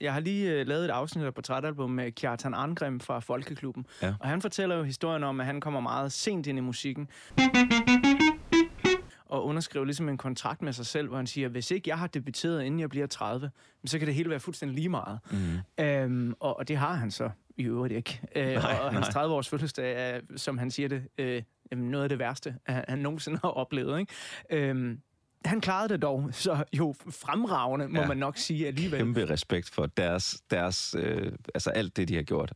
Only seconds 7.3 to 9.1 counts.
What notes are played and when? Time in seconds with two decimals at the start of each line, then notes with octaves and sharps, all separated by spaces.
7.39 C4
7.55 B3
7.71 A#3
7.88 B3
8.04 C#4
8.20 D#4
8.53 E4
8.86 F#4